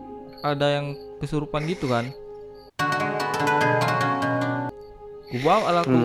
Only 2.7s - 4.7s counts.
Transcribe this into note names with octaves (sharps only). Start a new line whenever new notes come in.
D3 F#4
F#4
G#3
B3 F#4
A4
D3
B4
B2 G#4
F#3 F4
F#4
C#4 F#4
B2
D4